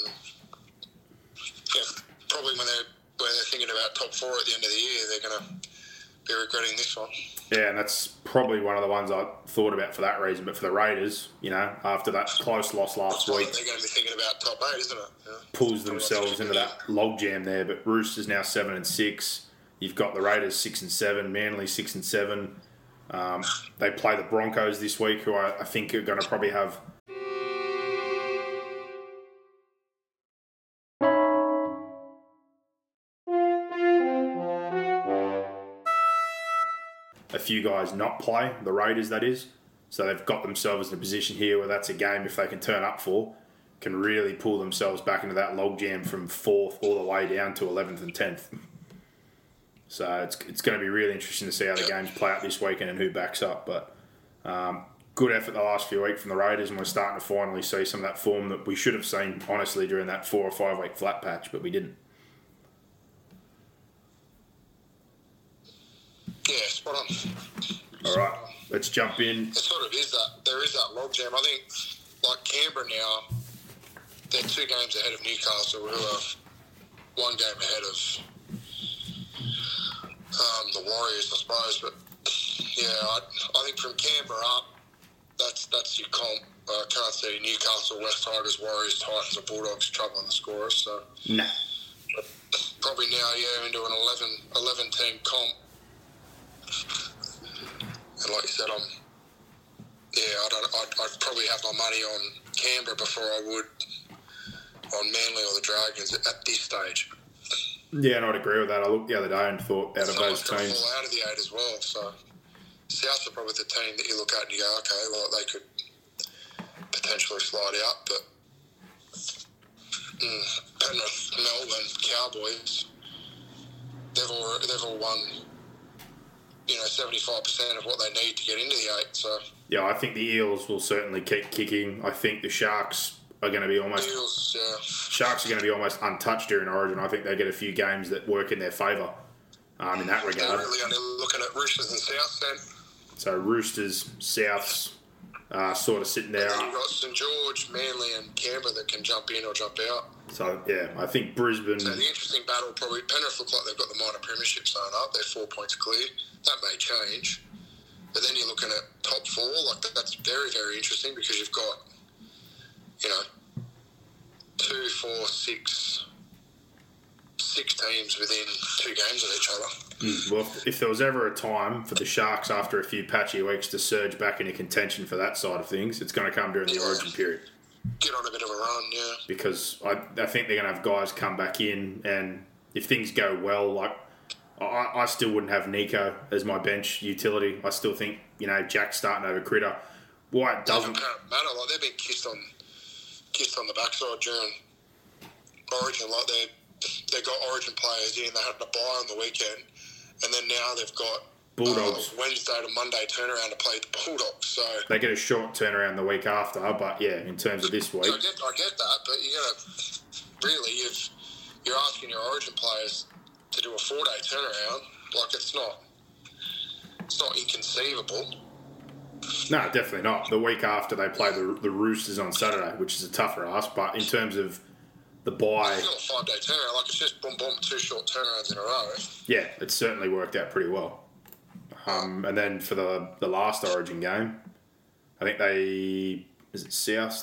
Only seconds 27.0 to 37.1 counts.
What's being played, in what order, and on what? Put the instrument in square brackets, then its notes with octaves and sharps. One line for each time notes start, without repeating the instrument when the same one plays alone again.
[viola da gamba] F#4 G4 C5
[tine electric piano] C#4 D#4 C#5 E5 B5
[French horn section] F4
F4
C4
F3
F#4
G2
[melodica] E5 E6